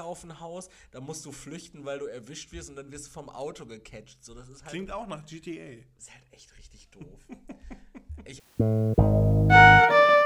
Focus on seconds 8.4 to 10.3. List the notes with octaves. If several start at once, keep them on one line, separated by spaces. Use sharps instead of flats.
A2
G#1 D#3
A#4 F#5
D5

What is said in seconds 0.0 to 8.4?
auf ein Haus, dann musst du flüchten, weil du erwischt wirst und dann wirst du vom Auto gecatcht. So, das ist halt, Klingt auch nach GTA. ist halt echt richtig doof. ich